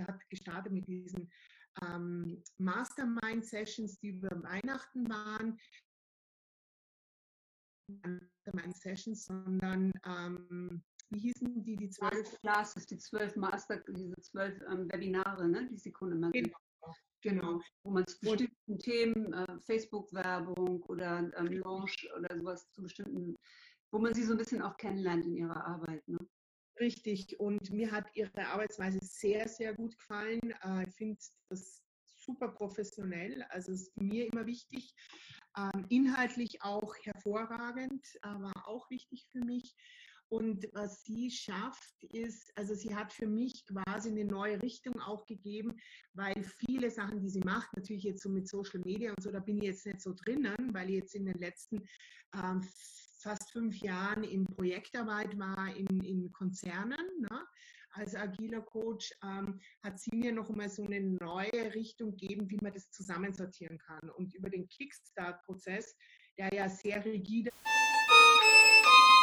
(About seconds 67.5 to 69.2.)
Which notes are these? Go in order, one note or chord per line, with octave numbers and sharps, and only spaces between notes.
A5
A#4 D#6
A4 E7
C6 D#6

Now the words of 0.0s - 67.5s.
er hat gestartet mit diesen ähm, Mastermind-Sessions, die über Weihnachten waren, Mastermind Sessions, sondern ähm, wie hießen die, die zwölf? Classes, die zwölf Master, diese zwölf ähm, Webinare, ne, die Sekunde mal genau. Genau. Wo man zu bestimmten Themen, äh, Facebook-Werbung oder ähm, Launch oder sowas zu bestimmten, wo man sie so ein bisschen auch kennenlernt in ihrer Arbeit. Ne? Richtig. Und mir hat ihre Arbeitsweise sehr, sehr gut gefallen. Äh, ich finde das super professionell. Also ist mir immer wichtig. Ähm, inhaltlich auch hervorragend, äh, war auch wichtig für mich. Und was sie schafft, ist, also sie hat für mich quasi eine neue Richtung auch gegeben, weil viele Sachen, die sie macht, natürlich jetzt so mit Social Media und so, da bin ich jetzt nicht so drinnen, weil ich jetzt in den letzten ähm, fast fünf Jahren in Projektarbeit war in, in Konzernen. Ne? Als agiler Coach ähm, hat sie mir noch mal so eine neue Richtung gegeben, wie man das zusammensortieren kann. Und über den Kickstart-Prozess, der ja sehr rigide